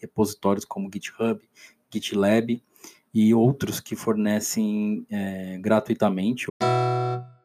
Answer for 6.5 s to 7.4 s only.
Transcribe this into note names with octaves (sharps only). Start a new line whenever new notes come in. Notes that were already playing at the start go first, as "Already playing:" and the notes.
B2 E4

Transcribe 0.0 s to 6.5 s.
repositórios como GitHub, GitLab e outros que fornecem é, gratuitamente